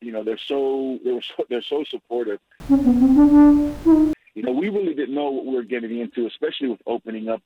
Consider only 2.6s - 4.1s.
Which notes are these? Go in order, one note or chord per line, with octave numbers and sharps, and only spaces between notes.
C#4
B3
C4
D4
D4
E4
D#4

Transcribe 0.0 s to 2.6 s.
You know, they're so they were so, they're so supportive.